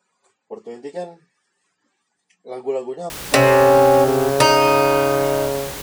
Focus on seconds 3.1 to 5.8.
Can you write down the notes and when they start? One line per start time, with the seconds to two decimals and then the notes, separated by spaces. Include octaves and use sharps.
3.34 C3 C#4
4.06 C#3
4.40 D#4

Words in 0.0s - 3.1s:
420 kan lagu-lagunya